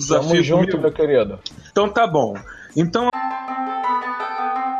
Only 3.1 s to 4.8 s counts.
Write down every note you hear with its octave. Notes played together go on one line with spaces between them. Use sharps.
C4 A5
C4
C4
A4
B3 B5
B3 A5
A4 G5
B3
C4